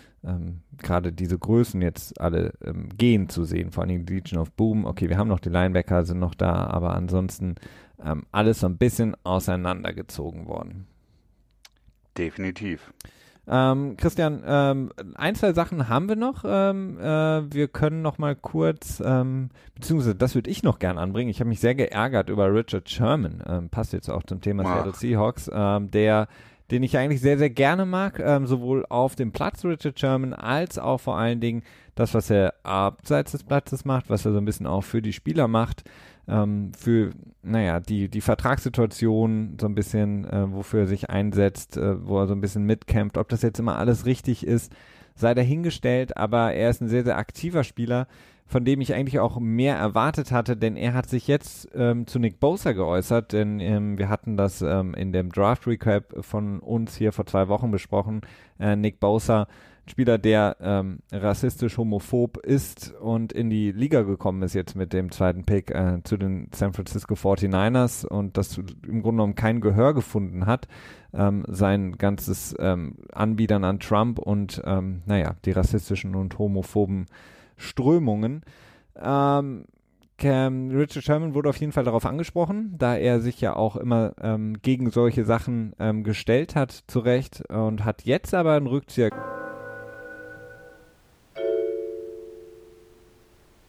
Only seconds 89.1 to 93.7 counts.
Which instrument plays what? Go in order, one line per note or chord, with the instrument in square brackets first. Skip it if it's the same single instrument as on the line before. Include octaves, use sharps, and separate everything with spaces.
[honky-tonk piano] A2 D#3 [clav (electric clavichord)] C4 [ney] B4
[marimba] F4 F#4 A4 C#5 E5